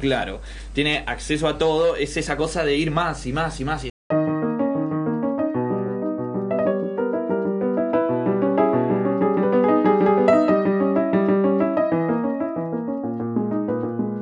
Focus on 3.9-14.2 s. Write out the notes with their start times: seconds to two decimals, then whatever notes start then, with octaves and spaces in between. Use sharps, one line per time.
4.10 D#3 D#5
4.27 D#3
4.42 A#3
4.59 C#4
4.75 D#3
4.91 D#3
5.06 A#3
5.23 C#4
5.38 D#4 D#5
5.54 B2
5.70 G3
5.86 B3
6.02 D#4
6.18 B2
6.34 G3
6.51 B3 E5
6.59 D#5
6.65 G3 C#5
6.83 G3
6.97 B3 A#4
7.13 E4
7.29 G3 A#4
7.45 G3
7.61 B3
7.77 E4
7.93 E4 B4
8.09 B2
8.26 G3
8.42 C#4
8.58 E4 G#4
8.73 B2
8.90 G3
9.05 C#4
9.21 G3 G#4
9.37 G3
9.43 B4
9.52 B3
9.64 D#4 G#4
9.84 G3 G#4
10.01 G3
10.06 G#4
10.17 B3
10.28 D#4 E5
10.48 G3 D#5
10.65 G3
10.80 C#4
10.96 E4
11.13 G3
11.28 G3
11.44 C#4
11.60 E4
11.77 E4 D#5
11.92 E3
12.09 A#3
12.24 C#4
12.40 E4
12.56 E3
12.72 A#3
12.88 C#4
13.03 A#2
13.20 A#2
13.36 G#3
13.51 D#4
13.68 A#2 B4
13.83 A#2
13.99 G#3